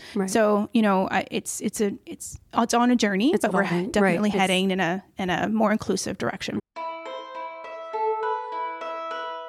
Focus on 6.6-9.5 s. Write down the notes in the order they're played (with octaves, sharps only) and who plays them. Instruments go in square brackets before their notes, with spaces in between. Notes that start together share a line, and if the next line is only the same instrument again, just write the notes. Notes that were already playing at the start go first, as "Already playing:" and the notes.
[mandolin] E4
C5
E4
E5
A4
B4
E4
E5
B4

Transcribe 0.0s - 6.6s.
Mm-hmm. Right. So you know, it's it's a it's it's on a journey, It's but we're definitely Right. It's- heading in a in a more inclusive direction.